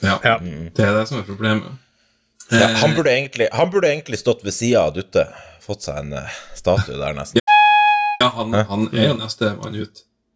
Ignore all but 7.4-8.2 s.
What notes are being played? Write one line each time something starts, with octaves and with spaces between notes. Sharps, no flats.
G#5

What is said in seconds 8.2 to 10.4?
Ja, han, han er jo neste mann ut.